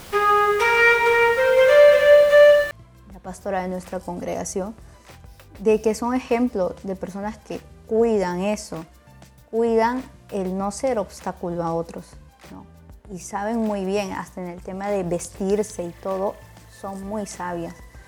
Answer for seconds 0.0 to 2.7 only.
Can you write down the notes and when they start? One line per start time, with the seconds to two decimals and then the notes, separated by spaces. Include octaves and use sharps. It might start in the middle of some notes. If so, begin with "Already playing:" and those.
0.12 G#4
0.59 A#4
1.05 A#4
1.36 C5
1.56 C5
1.67 D5
1.91 C5
1.97 D5
2.29 D5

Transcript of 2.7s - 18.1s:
la pastora de nuestra congregación, de que son ejemplos de personas que cuidan eso, cuidan el no ser obstáculo a otros, ¿no? Y saben muy bien, hasta en el tema de vestirse y todo, son muy sabias.